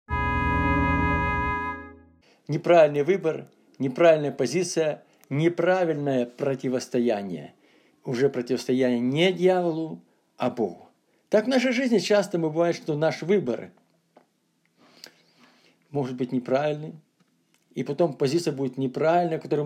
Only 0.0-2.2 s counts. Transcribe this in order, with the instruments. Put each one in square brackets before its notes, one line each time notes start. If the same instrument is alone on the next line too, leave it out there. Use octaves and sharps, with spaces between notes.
[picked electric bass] D1 B1 [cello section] E2 C#4 D4 [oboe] G#4 [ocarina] B5